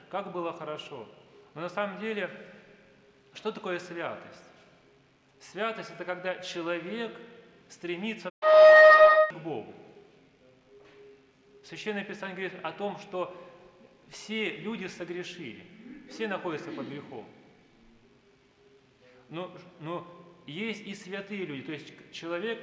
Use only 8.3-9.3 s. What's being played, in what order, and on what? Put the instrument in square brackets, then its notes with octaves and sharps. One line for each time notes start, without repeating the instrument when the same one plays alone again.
[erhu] D#5